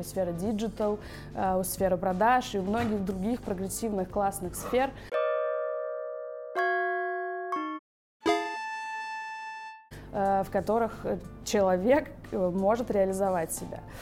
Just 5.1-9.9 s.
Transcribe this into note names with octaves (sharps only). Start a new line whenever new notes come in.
B4 C#5 D#5 D6
F#4 F5 C#6 G#6
D#4 C#6
E4 G#4 F5 A5